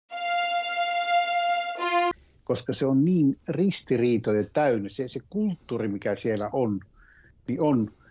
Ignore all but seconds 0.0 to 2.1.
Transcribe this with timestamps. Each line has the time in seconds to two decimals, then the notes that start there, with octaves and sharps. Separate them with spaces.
0.15 F5
1.79 F4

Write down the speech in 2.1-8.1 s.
koska se on niin ristiriitoja täynnä. Se, se kulttuuri, mikä siellä on, niin on,